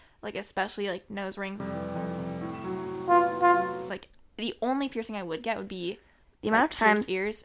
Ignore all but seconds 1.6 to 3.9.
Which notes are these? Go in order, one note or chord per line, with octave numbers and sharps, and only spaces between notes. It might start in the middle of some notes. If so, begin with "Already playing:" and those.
Already playing: F2 C3 G3
E3
F2
C3
A2
F#3
A2
B3 F4
A2
F4
F#3